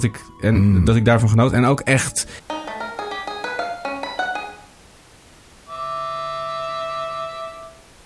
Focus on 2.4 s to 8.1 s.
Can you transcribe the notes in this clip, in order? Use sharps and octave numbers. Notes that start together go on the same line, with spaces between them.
D#4
A3
A#4
G#4
G4
G#4
B4
F5
C#4
B5
F#5
G#4
E5 D6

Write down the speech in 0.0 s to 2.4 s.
ik, en, mm. dat ik daarvan genoot. En ook echt